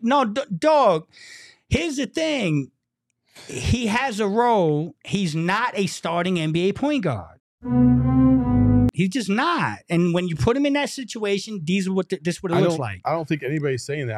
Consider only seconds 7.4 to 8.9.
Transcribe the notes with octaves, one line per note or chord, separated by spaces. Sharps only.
D2 C3 B3
C4
G#1 G#2 B3